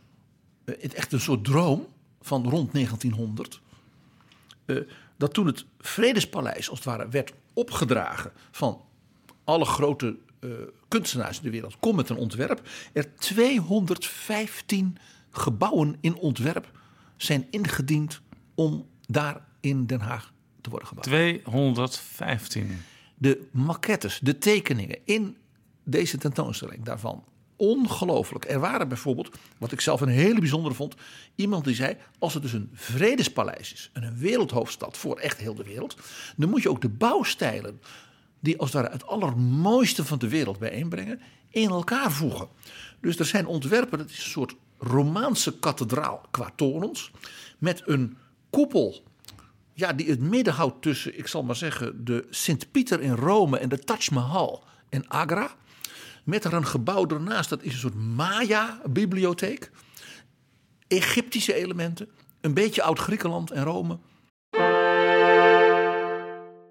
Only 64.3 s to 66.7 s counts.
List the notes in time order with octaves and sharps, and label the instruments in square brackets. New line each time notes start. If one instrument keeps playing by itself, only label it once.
[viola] F3 A4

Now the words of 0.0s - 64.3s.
Uh, het echt een soort droom van rond 1900. Uh, dat toen het Vredespaleis als het ware werd opgedragen van alle grote uh, kunstenaars in de wereld, kom met een ontwerp, er 215 gebouwen in ontwerp zijn ingediend om daar in Den Haag te worden gebouwd. 215. De maquettes, de tekeningen in deze tentoonstelling daarvan ongelooflijk. Er waren bijvoorbeeld, wat ik zelf een hele bijzondere vond, iemand die zei: als het dus een vredespaleis is en een wereldhoofdstad voor echt heel de wereld, dan moet je ook de bouwstijlen die als ware het allermooiste van de wereld bijeenbrengen, in elkaar voegen. Dus er zijn ontwerpen, het is een soort Romaanse kathedraal qua torens, met een koepel ja, die het midden houdt tussen, ik zal maar zeggen, de Sint-Pieter in Rome en de Taj Mahal in Agra. Met er een gebouw ernaast, dat is een soort Maya-bibliotheek. Egyptische elementen, een beetje oud-Griekenland en Rome.